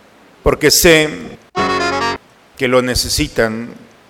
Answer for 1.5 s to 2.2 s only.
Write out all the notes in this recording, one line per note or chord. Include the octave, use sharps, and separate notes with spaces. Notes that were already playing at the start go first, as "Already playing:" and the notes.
F#1 F#2 C#3 F#3 F#4
F#4
F4
C#4
A#3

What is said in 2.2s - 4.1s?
que lo necesitan,